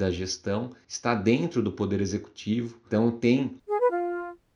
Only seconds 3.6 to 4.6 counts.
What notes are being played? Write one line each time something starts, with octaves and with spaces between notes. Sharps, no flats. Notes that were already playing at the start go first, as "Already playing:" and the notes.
G#4
B4
F4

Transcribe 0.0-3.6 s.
da gestão, está dentro do Poder Executivo, então tem